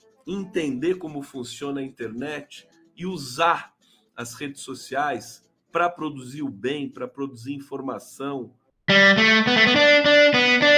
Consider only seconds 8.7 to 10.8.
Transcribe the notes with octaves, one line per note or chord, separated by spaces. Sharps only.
G3
A3
B3
A3
B3
D4
D4
B3
D4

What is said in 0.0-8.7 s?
entender como funciona a internet e usar as redes sociais para produzir o bem, para produzir informação,